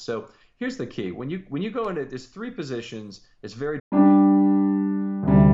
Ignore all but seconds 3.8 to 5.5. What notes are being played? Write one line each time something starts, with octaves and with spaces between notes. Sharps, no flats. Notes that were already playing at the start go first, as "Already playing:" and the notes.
G3 D4 G4
D2 C3 G3